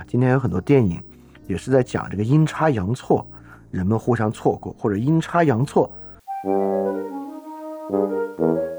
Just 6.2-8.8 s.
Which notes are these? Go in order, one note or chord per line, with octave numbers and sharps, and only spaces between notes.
G5
G2 G5
E5
C#5
B4
A#4
C#4
D#4
D#4
G2 G#4
A#4
E2 A#4
C#5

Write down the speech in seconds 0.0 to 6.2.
今天有很多电影也是在讲这个阴差阳错，人们互相错过，或者阴差阳错。